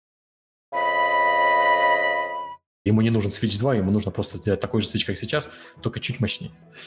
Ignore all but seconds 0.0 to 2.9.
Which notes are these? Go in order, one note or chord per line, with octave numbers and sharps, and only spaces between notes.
F2 C#3 D#5 B5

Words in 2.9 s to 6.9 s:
Ему не нужен Switch 2, ему нужно просто сделать такой же свич, как сейчас, только чуть мощнее.